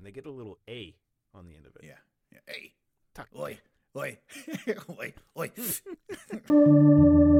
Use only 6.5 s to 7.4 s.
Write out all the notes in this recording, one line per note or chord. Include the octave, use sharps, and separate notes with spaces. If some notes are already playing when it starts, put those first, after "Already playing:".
Already playing: D4 D5
D3
E2